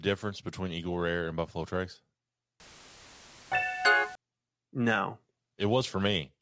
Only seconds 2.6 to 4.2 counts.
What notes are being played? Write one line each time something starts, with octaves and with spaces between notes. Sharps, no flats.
F#5 A6 E7
F4 G#4 C#5 F#6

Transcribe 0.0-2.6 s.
difference between Eagle Rare and Buffalo Trace?